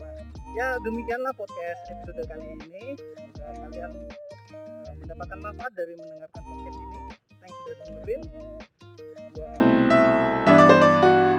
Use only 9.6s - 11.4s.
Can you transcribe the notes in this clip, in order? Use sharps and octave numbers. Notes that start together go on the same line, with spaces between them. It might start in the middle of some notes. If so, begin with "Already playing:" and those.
Already playing: C2 B2 A3 C4 E4
E5
G2 E3 B3 D4 E5
D5
C5
D5
F#4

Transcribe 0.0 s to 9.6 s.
lagi. Ya demikianlah podcast episode kali ini. Semoga kalian uh, mendapatkan manfaat dari mendengarkan podcast ini thanks sudah dengerin gua